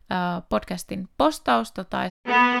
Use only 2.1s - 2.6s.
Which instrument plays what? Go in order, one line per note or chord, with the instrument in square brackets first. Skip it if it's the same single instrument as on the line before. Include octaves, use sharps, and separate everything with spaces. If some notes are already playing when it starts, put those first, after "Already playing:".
[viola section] B3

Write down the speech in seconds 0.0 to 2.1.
podcastin postausta tai